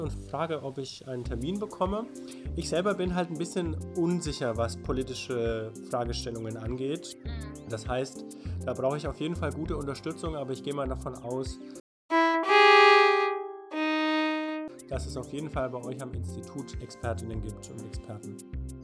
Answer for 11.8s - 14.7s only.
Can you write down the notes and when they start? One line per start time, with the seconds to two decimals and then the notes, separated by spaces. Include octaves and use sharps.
12.11 E4
12.45 G4 G#4
13.73 D#4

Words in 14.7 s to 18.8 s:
dass es auf jeden Fall bei euch am Institut Expertinnen gibt und Experten.